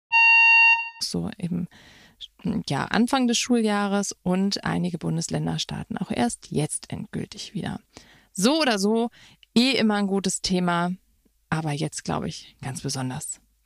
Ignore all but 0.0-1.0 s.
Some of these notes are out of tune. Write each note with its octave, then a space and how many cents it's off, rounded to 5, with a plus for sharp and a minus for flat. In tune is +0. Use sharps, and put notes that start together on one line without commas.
A#5 -25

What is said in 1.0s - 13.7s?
so im ja, Anfang des Schuljahres und einige Bundesländer starten auch erst jetzt endgültig wieder. So oder so, eh immer ein gutes Thema, aber jetzt glaube ich ganz besonders